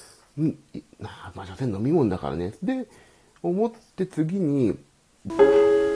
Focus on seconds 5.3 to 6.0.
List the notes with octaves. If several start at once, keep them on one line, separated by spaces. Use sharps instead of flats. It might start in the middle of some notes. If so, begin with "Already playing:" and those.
Already playing: E4
C#4 G#4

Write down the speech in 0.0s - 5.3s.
んまあ、所詮飲み物だからね。で、思って次に、